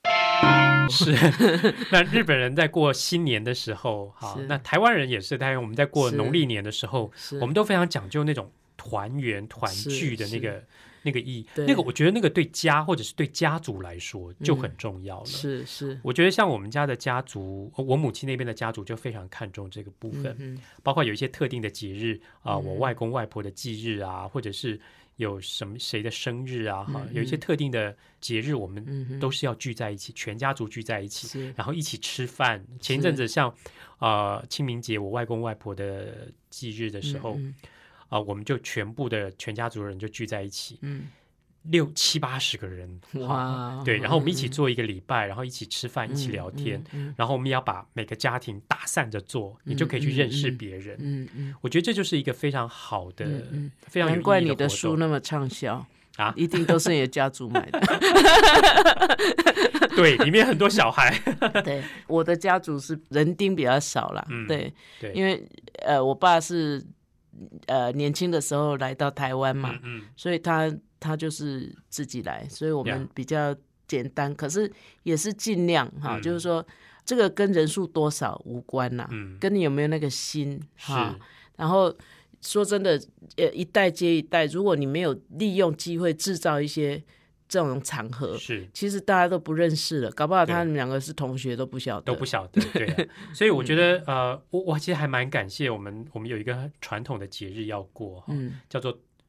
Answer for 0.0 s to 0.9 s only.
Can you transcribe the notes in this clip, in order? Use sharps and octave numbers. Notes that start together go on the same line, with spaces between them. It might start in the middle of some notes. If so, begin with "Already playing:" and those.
E5 F5 A5
C#2 D#4 F4 C6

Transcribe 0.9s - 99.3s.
是。那日本人在过新年的时候，哈，那台湾人也是，当然我们在过是农历年的时候，我们都非常讲究那种团圆团聚的那个那个意义。那个我觉得那个对家或者是对家族来说就很重要了。是是我觉得像我们家的家族，我母亲那边的家族就非常看重这个部分，嗯包括有一些特定的节日啊、嗯我外公外婆的忌日啊，或者是有什么谁的生日啊，哈、嗯有一些特定的节日，我们都是要聚在一起，全家族聚在一起，然后一起吃饭。前一阵子像呃清明节，我外公外婆的忌日的时候，啊、嗯我们就全部的全家族人就聚在一起，嗯六七八十个人，嗯哇，对，然后我们一起做一个礼拜，然后一起吃饭，一起聊天，嗯然后我们也要把每个家庭打散着做，你就可以去认识别人。嗯嗯，我觉得这就是一个非常好的、非常有难怪你的书那么畅销。啊？一定都是你的家族买的。对，里面很多小孩，对，我的家族是人丁比较少啦，嗯对，对，因为呃，我爸是呃年轻的时候来到台湾嘛，嗯嗯，所以他他就是自己来，所以我们比较简单，可是也是尽量哈，嗯。就是说这个跟人数多少无关呐、嗯跟你有没有那个心哈。然后说真的，呃，一代接一代，如果你没有利用机会制造一些这种场合，是其实大家都不认识了，搞不好他们两个是同学都不晓得，都不晓得，对、啊， 所以我觉得嗯。呃，我我其实还蛮感谢我们，我们有一个传统的节日要过，哈，嗯，叫做